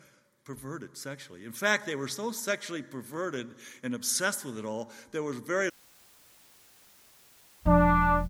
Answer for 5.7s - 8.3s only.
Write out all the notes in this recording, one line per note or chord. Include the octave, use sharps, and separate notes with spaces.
E1 F3 D4